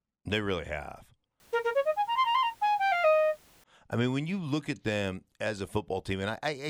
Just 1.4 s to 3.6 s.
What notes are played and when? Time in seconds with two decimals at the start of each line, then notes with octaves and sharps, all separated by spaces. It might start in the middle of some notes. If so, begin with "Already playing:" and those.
1.53 A#4
1.64 A#4
1.75 C#5
1.85 D#5
1.97 G#5
2.08 A#5
2.17 C6
2.25 A#5
2.35 C6
2.43 A#5
2.62 G#5
2.79 G5
2.92 F5
3.04 D#5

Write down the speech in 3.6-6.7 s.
I mean, when you look at them as a football team, and I, I I